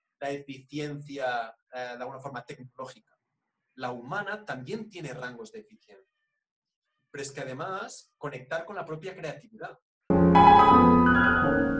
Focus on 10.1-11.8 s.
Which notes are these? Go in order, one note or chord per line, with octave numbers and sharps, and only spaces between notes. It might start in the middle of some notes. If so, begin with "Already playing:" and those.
Already playing: F2 F3 G#3 C#4
G#5 B5
G#5 B5
B5 D#6
F2 F3 B3
D#6 F#6
F6 G#6
D#6 F#6
G#2 D#3 A#3 C#4